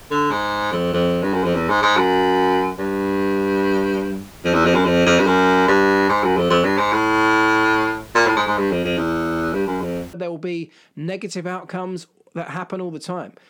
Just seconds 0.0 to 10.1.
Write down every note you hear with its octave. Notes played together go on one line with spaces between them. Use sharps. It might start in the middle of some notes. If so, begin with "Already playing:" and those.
D3
G#2
F2
F2
G2
F#2
F2
E2
G#2
G#2
F#2
G2
F2
E2
F2
F#2
F2
F2
G2
F#2
G2
G#2
F#2
F2
F2
G2
G#2
A2
A#2
A2
G#2
G#2
G2
F2
F2
E2
G2
F#2
F2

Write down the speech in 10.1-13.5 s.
There will be negative outcomes that happen all the time.